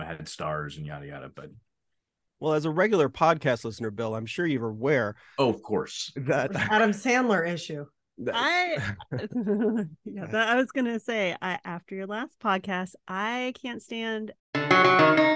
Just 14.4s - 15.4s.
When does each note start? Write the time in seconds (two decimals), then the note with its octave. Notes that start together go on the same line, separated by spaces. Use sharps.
14.55 D3
14.71 F#3
14.84 F#3
14.99 D#3
15.17 D#4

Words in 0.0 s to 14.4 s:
it had stars and yada yada. But Well, as a regular podcast listener, Bill, I'm sure you're aware oh, of course, that, Adam Sandler issue. That- I yeah, that, I was gonna say I after your last podcast, I can't stand